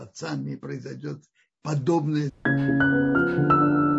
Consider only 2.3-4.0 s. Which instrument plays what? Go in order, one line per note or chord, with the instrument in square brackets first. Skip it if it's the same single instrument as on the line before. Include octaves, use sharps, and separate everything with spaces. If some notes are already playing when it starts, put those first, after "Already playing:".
[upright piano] C#3 G#6
C#3
F#6
B3
F3 F6
D3
E6
D4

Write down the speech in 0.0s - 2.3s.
отцами, произойдет подобное